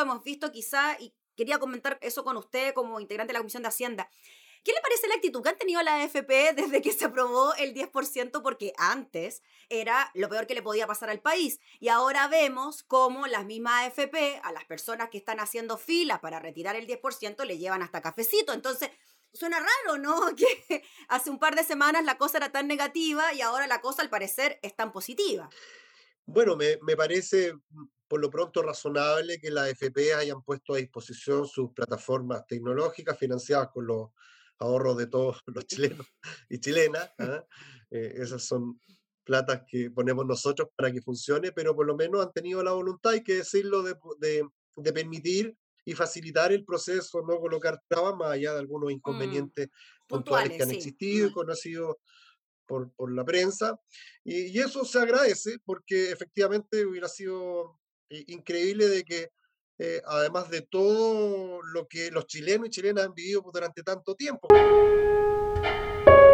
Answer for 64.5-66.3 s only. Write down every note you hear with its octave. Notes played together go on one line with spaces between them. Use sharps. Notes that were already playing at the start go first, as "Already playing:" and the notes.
Already playing: G#4
C#5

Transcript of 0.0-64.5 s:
Hemos visto quizá, y quería comentar eso con usted como integrante de la Comisión de Hacienda, ¿Qué le parece la actitud que han tenido la AFP desde que se aprobó el 10%? Porque antes era lo peor que le podía pasar al país. Y ahora vemos cómo las mismas AFP a las personas que están haciendo fila para retirar el 10% le llevan hasta cafecito. Entonces, suena raro, ¿no? Que hace un par de semanas la cosa era tan negativa y ahora la cosa al parecer es tan positiva. Bueno, me, me parece por lo pronto razonable que las AFP hayan puesto a disposición sus plataformas tecnológicas financiadas con los ahorros de todos los chilenos y chilenas. ¿ah? Eh, esas son platas que ponemos nosotros para que funcione, pero por lo menos han tenido la voluntad, hay que decirlo, de, de, permitir y facilitar el proceso, no colocar trabas más allá de algunos mm, inconvenientes puntuales, que han existido y conocidos por, por, la prensa. Y, y, eso se agradece porque efectivamente hubiera sido eh, increíble de que eh, además de todo lo que los chilenos y chilenas han vivido durante tanto tiempo,